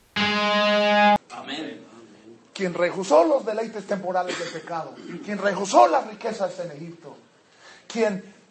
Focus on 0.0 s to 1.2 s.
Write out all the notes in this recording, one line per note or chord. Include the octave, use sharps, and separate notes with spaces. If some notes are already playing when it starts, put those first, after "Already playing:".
G#3